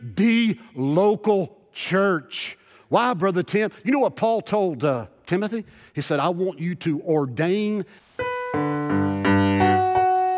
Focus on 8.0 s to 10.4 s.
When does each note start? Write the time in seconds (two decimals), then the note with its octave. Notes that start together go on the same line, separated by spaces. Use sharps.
8.19 B4
8.54 D3
8.90 G2
9.25 G2
9.60 F#4
9.95 F#4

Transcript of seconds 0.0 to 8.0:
the local church. Why, Brother Tim? You know what Paul told uh, Timothy? He said, I want you to ordain